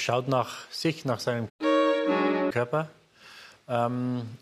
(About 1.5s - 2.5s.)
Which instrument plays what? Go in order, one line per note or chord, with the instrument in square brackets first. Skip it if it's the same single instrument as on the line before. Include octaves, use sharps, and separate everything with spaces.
[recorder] D#4 [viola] A#4 C#5
[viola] F#3 G#3 [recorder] D4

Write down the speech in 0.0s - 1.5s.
schaut nach sich, nach seinem